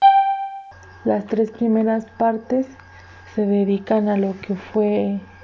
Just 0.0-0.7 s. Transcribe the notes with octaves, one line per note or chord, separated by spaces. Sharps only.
G5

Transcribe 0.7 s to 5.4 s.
las tres primeras partes se dedican a lo que fue